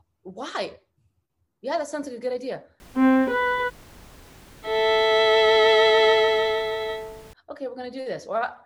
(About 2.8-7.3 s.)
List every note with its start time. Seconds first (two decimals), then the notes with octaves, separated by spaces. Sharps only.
2.97 C4
3.30 B4
4.68 A4 E5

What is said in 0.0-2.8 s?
Why? Yeah, that sounds like a good idea.